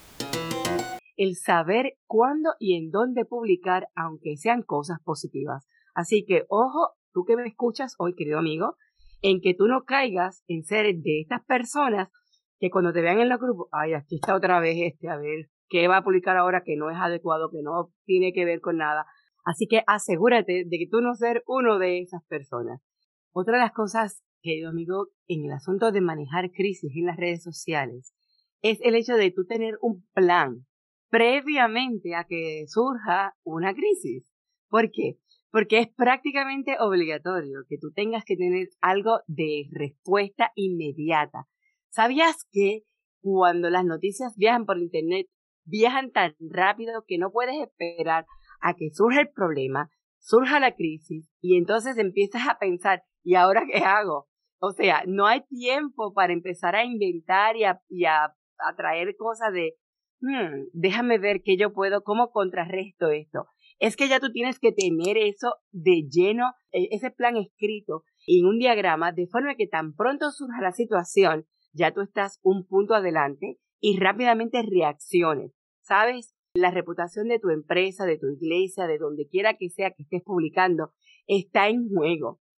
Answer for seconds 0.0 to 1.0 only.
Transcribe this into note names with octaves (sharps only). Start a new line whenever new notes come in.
C#3
E3
C4
F2
F#5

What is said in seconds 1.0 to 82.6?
el saber cuándo y en dónde publicar, aunque sean cosas positivas. Así que, ojo, tú que me escuchas hoy, querido amigo, en que tú no caigas en ser de estas personas que cuando te vean en la grupo, ay, aquí está otra vez este, a ver, ¿qué va a publicar ahora que no es adecuado, que no tiene que ver con nada? Así que asegúrate de que tú no ser uno de esas personas. Otra de las cosas, querido amigo, en el asunto de manejar crisis en las redes sociales, es el hecho de tú tener un plan previamente a que surja una crisis. ¿Por qué? Porque es prácticamente obligatorio que tú tengas que tener algo de respuesta inmediata. ¿Sabías que cuando las noticias viajan por Internet, viajan tan rápido que no puedes esperar a que surja el problema, surja la crisis y entonces empiezas a pensar, ¿y ahora qué hago? O sea, no hay tiempo para empezar a inventar y a, y a, traer cosas de, hmm, déjame ver qué yo puedo, cómo contrarresto esto es que ya tú tienes que tener eso de lleno, e, ese plan escrito en un diagrama, de forma que tan pronto surja la situación, ya tú estás un punto adelante y rápidamente reacciones. ¿Sabes? La reputación de tu empresa, de tu iglesia, de donde quiera que sea que estés publicando, está en juego.